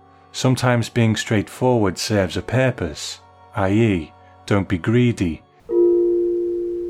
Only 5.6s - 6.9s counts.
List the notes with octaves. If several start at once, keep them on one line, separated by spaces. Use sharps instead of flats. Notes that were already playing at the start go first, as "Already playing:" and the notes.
F4 G#4 A#4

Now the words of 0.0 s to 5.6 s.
Sometimes being straightforward serves a purpose, i.e., don't be greedy.